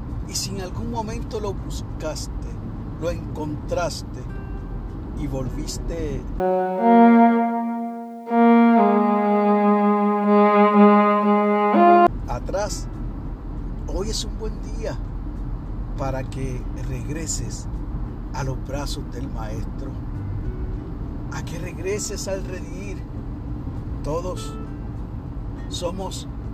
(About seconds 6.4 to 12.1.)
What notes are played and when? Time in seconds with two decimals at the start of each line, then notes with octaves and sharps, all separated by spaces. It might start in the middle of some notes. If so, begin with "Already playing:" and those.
Already playing: F#3
6.81 A#3
8.29 A#3
8.78 G#3
10.27 G#3
10.76 G#3
11.26 G#3
11.75 F4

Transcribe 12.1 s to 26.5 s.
atrás, Hoy es un buen día para que regreses a los brazos del Maestro, a que regreses al redil. Todos somos